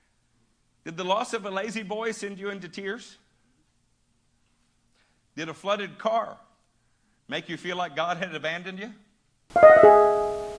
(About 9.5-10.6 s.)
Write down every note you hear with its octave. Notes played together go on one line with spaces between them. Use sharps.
F5
D#5
F#5
E5
G#4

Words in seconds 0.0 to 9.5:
Did the loss of a La-Z-Boy send you into tears? Did a flooded car make you feel like God had abandoned you?